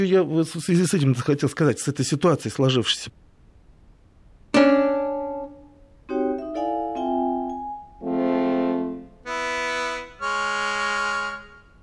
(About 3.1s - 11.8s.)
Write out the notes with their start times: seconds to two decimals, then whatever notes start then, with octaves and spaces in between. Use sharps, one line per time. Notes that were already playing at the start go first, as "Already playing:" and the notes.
4.54 C#4 D4
6.09 C4 D#4 F#4 G4 C#5 G5
6.38 D#4 E5
6.54 E4 A4 D5 F5 F#5 G#5
6.96 C4 F4 E5 G5 G#5
7.50 G#5
8.03 F3 G#3 A3 C4
9.26 B3 E4
10.22 G#3 C#5 F6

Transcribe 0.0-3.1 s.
я в связи с этим хотел сказать, с этой ситуацией сложившейся?